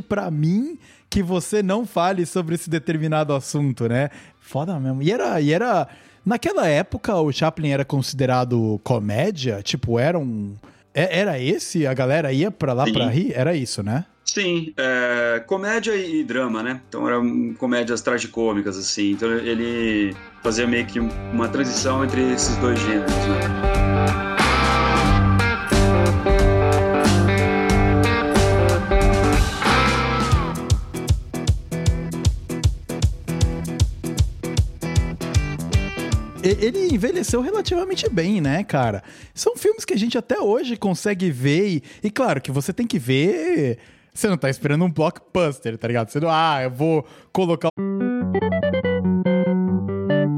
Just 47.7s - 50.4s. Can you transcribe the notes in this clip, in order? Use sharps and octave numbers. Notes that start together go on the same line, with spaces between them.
G3
B3
F#2
G4
F#2 A4
E5
F#2 D5
C5
F#2 B4
F#3
F#3 C5
F#3
G2
G3
D3 D5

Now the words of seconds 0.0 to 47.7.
para mim que você não fale sobre esse determinado assunto, né? Foda mesmo. E era. E era naquela época, o Chaplin era considerado comédia? Tipo, era um. É, era esse? A galera ia pra lá Sim. pra rir? Era isso, né? Sim, é, comédia e drama, né? Então eram comédias tragicômicas, assim. Então ele fazia meio que uma transição entre esses dois gêneros, né? ele envelheceu relativamente bem, né, cara? São filmes que a gente até hoje consegue ver e, e claro que você tem que ver você não tá esperando um blockbuster, tá ligado? Você não, ah, eu vou colocar